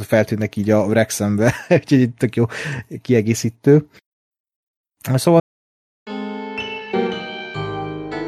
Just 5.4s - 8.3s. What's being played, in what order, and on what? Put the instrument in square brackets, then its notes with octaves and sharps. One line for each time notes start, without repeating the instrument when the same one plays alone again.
[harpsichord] G#3 C4 [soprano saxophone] A4
[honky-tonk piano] E7 F#7
[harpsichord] E3 [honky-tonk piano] F#3 A#3 [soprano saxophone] G5
[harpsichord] D#4 [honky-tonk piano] F#7
[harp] G#1 [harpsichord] G4
[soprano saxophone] B3 [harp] E4 [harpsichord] A4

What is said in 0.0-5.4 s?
feltűnnek így a Wrexhambe, úgyhogy tök jó kiegészítő. Szóval